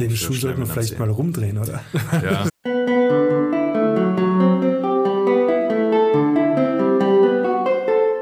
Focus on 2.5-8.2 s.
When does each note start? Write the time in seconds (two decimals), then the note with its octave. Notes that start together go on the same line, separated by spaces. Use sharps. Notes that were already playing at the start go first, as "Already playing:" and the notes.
2.65 B3
2.87 B3
3.10 D3
3.30 D3
3.53 E4
3.75 A3
3.96 F#3
4.17 F#3
4.40 C4
4.62 C4
4.84 G4
5.05 G3
5.27 B3
5.48 E4
5.70 A3
5.92 A4
6.14 D3
6.36 E4
6.57 C4
6.79 G3
7.01 G3
7.23 B3
7.44 F#4
7.66 C5
7.88 A4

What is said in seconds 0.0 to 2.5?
den Schuh sollten wir vielleicht See. mal rumdrehen, oder? Ja.